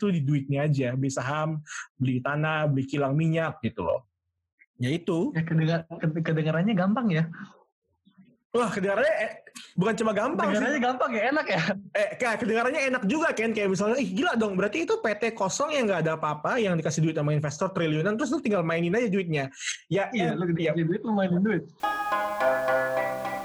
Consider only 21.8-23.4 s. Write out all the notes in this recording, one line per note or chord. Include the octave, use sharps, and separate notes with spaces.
G#4
G#3
C3
C3
G3
G3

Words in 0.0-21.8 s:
itu di duitnya aja, beli saham, beli tanah, beli kilang minyak gitu loh. Ya itu. Ya kedengar, ked- kedengarannya gampang ya. Wah, kedengarannya eh, bukan cuma gampang sih. Kedengarannya gampang ya, enak ya. Eh, kayak kedengarannya enak juga kan kayak misalnya, ih gila dong, berarti itu PT kosong yang nggak ada apa-apa, yang dikasih duit sama investor triliunan, terus lu tinggal mainin aja duitnya. Ya, Iya, lu ya, duit, lu mainin duit.